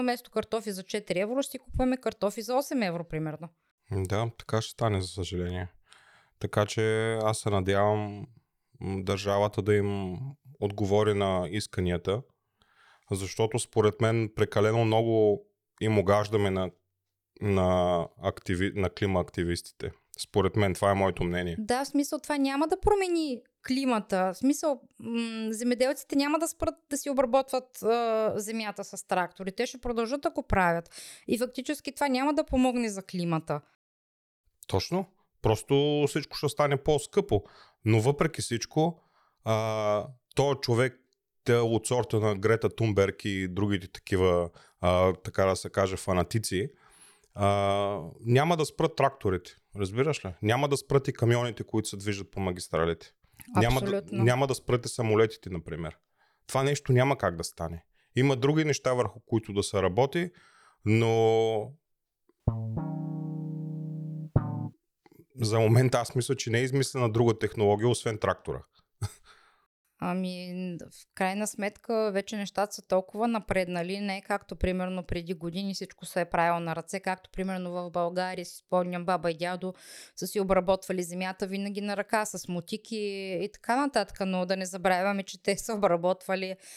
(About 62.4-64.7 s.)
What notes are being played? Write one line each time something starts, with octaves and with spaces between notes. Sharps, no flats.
A2
D#3 F#3 A#3 C#4
A2 D3 F3 B3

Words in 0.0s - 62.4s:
вместо картофи за 4 евро, ще си купуваме картофи за 8 евро примерно. Да, така ще стане, за съжаление. Така че аз се надявам държавата да им отговори на исканията, защото според мен прекалено много им огаждаме на на, активи... на климаактивистите. Според мен това е моето мнение. Да, в смисъл това няма да промени климата. В смисъл, м- земеделците няма да спрат да си обработват а, земята с трактори. Те ще продължат да го правят. И фактически това няма да помогне за климата. Точно. Просто всичко ще стане по-скъпо. Но въпреки всичко, а, то човек те от сорта на Грета Тунберг и другите такива, а, така да се каже, фанатици, а, няма да спрат тракторите. Разбираш ли? Няма да спрат и камионите, които се движат по магистралите. Няма да, няма да спрат и самолетите, например. Това нещо няма как да стане. Има други неща, върху които да се работи, но